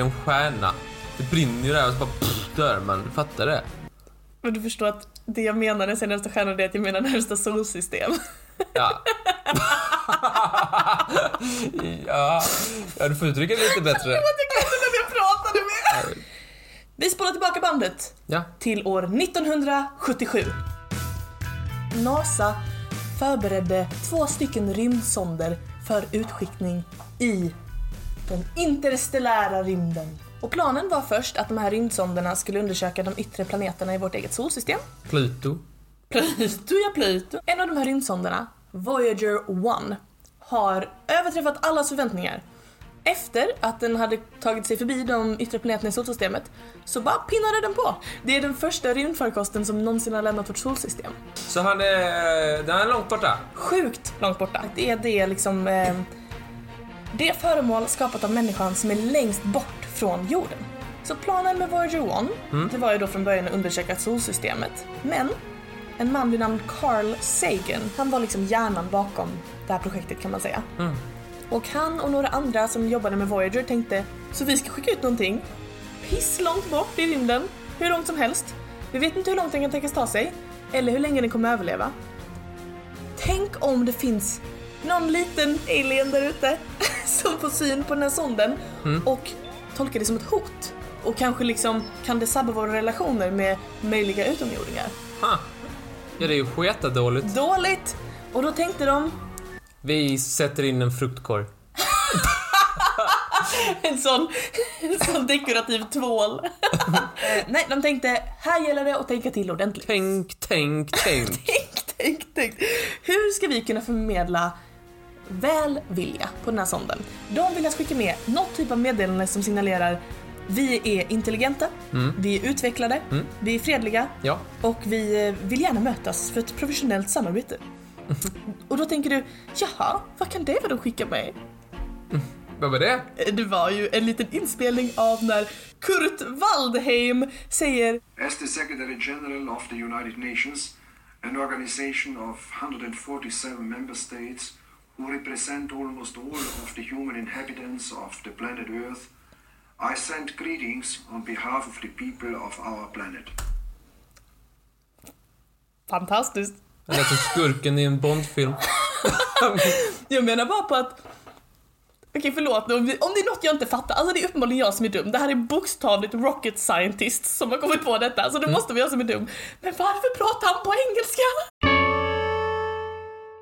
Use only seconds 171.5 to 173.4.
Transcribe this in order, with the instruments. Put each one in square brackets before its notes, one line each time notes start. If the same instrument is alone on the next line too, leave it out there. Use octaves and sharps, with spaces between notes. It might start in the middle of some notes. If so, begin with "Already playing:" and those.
[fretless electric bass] F2 C#4 [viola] A4 [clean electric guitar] C#5 D5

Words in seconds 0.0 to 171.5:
en stjärna? Det brinner ju där och så bara pff, dör man. Fattar det? Men du förstår att det jag menar när jag säger närmsta stjärna det är att jag menar närmsta solsystem. Ja. ja. ja, du får uttrycka det lite bättre. Jag glömde när jag pratade med. Vi spolar tillbaka bandet Ja. till år 1977. NASA förberedde två stycken rymdsonder för utskickning i den interstellära rymden. Och planen var först att de här rymdsonderna skulle undersöka de yttre planeterna i vårt eget solsystem. Pluto. Pluto, ja Pluto. En av de här rymdsonderna, Voyager 1, har överträffat allas förväntningar. Efter att den hade tagit sig förbi de yttre planeterna i solsystemet så bara pinnade den på. Det är den första rymdfarkosten som någonsin har lämnat vårt solsystem. Så han är... Den är långt borta. Sjukt långt borta. Det är det liksom... Eh, det föremål skapat av människan som är längst bort från jorden. Så planen med Voyager 1, det var ju då från början att undersöka solsystemet. Men en man vid namn Carl Sagan, han var liksom hjärnan bakom det här projektet kan man säga. Och han och några andra som jobbade med Voyager tänkte, så vi ska skicka ut någonting piss långt bort i rymden, hur långt som helst. Vi vet inte hur långt den kan tänkas ta sig, eller hur länge den kommer överleva. Tänk om det finns någon liten alien där ute som får syn på den här sonden och tolkar det som ett hot. Och kanske liksom kan det sabba våra relationer med möjliga utomjordingar. Ha. Ja, det är ju sketadåligt. Dåligt! Och då tänkte de, Vi sätter in en fruktkorg. en sån, en sån dekorativ tvål. Nej, de tänkte, här gäller det att tänka till ordentligt. Tänk, tänk, tänk. Tänk, tänk, tänk. Hur ska vi kunna förmedla välvilja på den här sonden? De vill att skicka med något typ av meddelande som signalerar vi är intelligenta, vi är utvecklade, vi är fredliga Ja. och vi eh, vill gärna mötas för ett professionellt samarbete. Och då tänker du, jaha, vad kan det vara de skickar med? Vad var det? Eh, Det var ju en liten inspelning av när Kurt Waldheim säger As the Secretary General of the United Nations, an organization of 147 member states who represent almost all of the human inhabitants of the planet Earth, I send greetings on behalf of the people of our planet. fantastiskt. Det lät som skurken i en Bondfilm. Jag menar bara på att Okej förlåt nu, om det är något jag inte fattar, alltså det är uppenbarligen jag som är dum. Det här är bokstavligt rocket scientists som har kommit på detta, så det måste vara jag som är dum. Men varför pratar han på engelska?